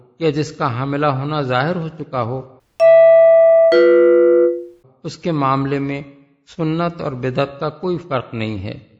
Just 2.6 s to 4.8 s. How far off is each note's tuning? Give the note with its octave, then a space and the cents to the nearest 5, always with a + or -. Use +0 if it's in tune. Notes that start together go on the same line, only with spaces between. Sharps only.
E5 +0 D6 +0
F4 +0 B4 +0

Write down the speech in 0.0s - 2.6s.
یا جس کا حاملہ ہونا ظاہر ہو چکا ہو،